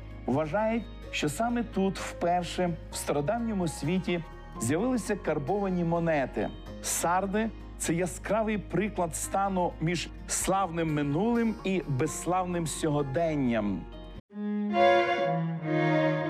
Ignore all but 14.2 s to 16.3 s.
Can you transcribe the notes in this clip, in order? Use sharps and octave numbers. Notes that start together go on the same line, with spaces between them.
G#3
F4 B4 C#5 F5
E3
D#3 D#4 F4 C#5